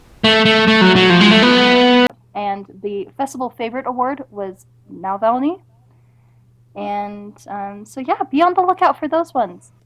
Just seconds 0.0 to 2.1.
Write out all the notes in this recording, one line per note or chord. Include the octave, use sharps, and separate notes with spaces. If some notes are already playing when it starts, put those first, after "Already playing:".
A3
A3
A3
F#3
F#3
F3
G#3
A3
B3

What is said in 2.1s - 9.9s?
and the festival favorite award was Navalny. And um, so, yeah, be on the lookout for those ones.